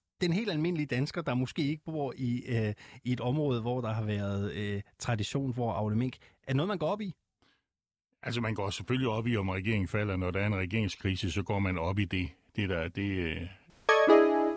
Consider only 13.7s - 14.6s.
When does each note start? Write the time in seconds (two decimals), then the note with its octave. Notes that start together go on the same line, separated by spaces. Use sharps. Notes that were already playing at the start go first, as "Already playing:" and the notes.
13.89 A4 D5 D#5 C#6 G#6
14.07 D4 E4 G#4 D#5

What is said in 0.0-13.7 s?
den helt almindelige dansker, der måske ikke bor i, øh, i et område, hvor der har været øh, tradition for at avle mink, er noget, man går op i? Altså, man går selvfølgelig op i, om regeringen falder. Når der er en regeringskrise, så går man op i det. det, der, det øh,